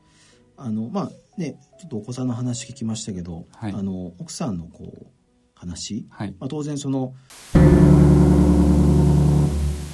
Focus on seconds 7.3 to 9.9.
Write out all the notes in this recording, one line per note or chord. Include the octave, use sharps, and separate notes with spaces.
D2 D3 F3 F#3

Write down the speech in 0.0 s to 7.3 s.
あの、まあね、ちょっとお子さんの話聞きましたけど、はいあの、奥さんのこう、話、はい。まあ当然その、